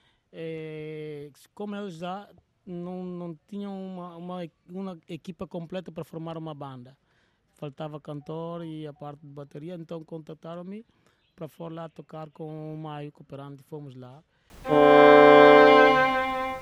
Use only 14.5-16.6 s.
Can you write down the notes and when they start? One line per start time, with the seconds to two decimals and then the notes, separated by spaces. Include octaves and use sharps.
14.70 D3 C4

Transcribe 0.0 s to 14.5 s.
E, como eles já não, não tinham uma, uma, uma equipa completa para formar uma banda, faltava cantor e a parte de bateria, então contataram-me para for lá tocar com o Maio Cooperante. Fomos lá.